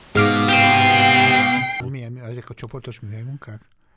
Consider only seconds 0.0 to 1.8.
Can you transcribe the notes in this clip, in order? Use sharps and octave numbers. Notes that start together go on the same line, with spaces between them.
G#2 B2 F5 D6
G4 C5 G5 C7